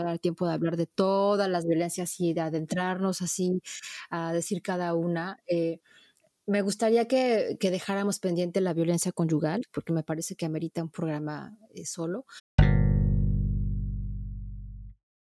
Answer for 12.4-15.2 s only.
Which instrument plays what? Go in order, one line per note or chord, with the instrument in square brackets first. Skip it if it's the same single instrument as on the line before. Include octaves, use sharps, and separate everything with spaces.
[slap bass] G1 A#2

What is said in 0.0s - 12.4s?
a dar tiempo de hablar de todas las violencias y de adentrarnos así a decir cada una. Eh, me gustaría que, dejáramos pendiente la violencia conyugal, porque me parece que amerita un programa eh, solo,